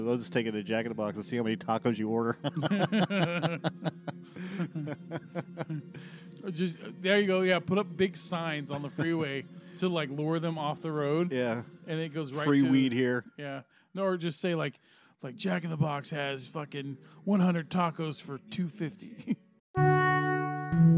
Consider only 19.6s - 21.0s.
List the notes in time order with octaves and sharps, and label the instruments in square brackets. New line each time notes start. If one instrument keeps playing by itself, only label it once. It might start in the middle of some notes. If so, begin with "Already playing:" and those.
[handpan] D3 [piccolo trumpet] F#4
[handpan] E3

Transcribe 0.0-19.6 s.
They'll just take it to Jack in the Box and see how many tacos you order. Just there you go. Yeah, put up big signs on the freeway to like lure them off the road. yeah. and it goes right Free to weed here. Yeah, no, or just say like like Jack in the Box has fucking 100 tacos for 250.